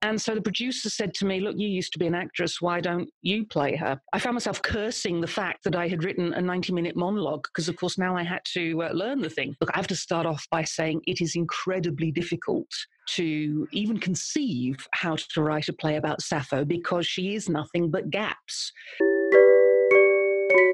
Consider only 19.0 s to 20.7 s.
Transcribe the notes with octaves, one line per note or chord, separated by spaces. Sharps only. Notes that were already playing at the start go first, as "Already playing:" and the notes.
Already playing: E4 G4 C#5 A6
G4 B4 D5 B6
G4 D5 C#7
F#4 C#5 B6 C#7